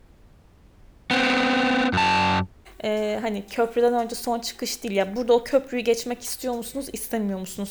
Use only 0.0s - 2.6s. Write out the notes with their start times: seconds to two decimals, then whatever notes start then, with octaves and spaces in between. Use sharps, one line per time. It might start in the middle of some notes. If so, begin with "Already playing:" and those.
1.11 B3 C4
1.93 F#2 A5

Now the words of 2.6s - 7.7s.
e, hani köprüden önce son çıkış değil ya burada o köprüyü geçmek istiyor musunuz istemiyor musunuz